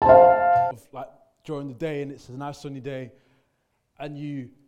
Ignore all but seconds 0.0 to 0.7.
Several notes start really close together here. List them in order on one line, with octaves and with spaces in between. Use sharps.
A5 C5 F5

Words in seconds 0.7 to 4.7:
of like during the day and it's a nice sunny day, and you